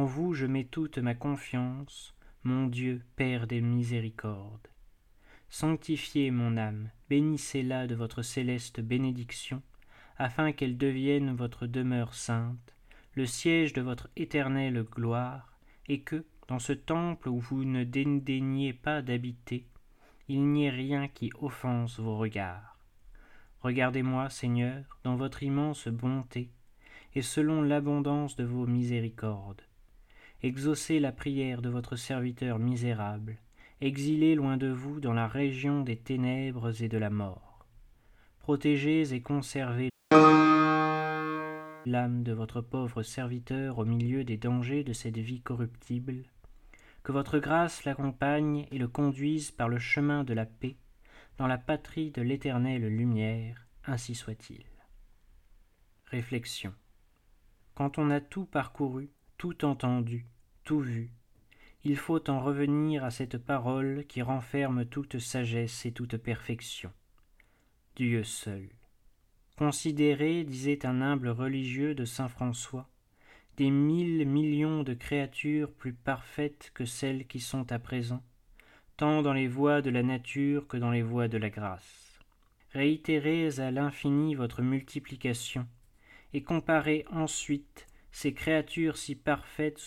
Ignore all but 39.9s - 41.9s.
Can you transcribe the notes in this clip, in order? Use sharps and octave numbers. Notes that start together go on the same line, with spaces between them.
D#3 D#6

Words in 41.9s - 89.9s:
l'âme de votre pauvre serviteur au milieu des dangers de cette vie corruptible. Que votre grâce l'accompagne et le conduise par le chemin de la paix, dans la patrie de l'éternelle lumière, ainsi soit-il. Réflexion. Quand on a tout parcouru, tout entendu, tout vu, il faut en revenir à cette parole qui renferme toute sagesse et toute perfection. Dieu seul. Considérez, disait un humble religieux de saint François, des mille millions de créatures plus parfaites que celles qui sont à présent, tant dans les voies de la nature que dans les voies de la grâce. Réitérez à l'infini votre multiplication, et comparez ensuite ces créatures si parfaites